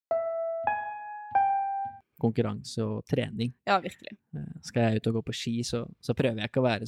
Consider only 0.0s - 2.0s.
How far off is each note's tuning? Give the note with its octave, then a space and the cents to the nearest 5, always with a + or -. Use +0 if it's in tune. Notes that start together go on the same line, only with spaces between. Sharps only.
E5 +5
G#5 +15
G5 +10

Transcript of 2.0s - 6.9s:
konkurranse og trening. ja, virkelig. Eh, Skal jeg ut og gå på ski, så, så prøver jeg ikke å være